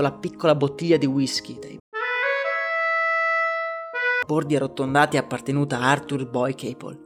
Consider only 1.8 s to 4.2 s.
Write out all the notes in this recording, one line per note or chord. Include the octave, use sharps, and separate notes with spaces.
A4
B4
C#5
E5
B4